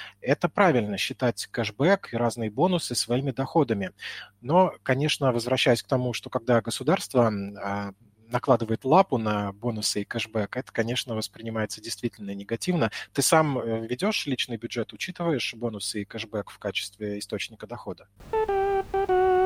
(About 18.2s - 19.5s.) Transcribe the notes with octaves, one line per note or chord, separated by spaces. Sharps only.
A4
G4
G4
F#4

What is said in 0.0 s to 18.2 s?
это правильно считать кэшбэк и разные бонусы своими доходами. Но, конечно, возвращаясь к тому, что когда государство э, накладывает лапу на бонусы и кэшбэк, это, конечно, воспринимается действительно негативно. Ты сам э, ведешь личный бюджет, учитываешь бонусы и кэшбэк в качестве источника дохода?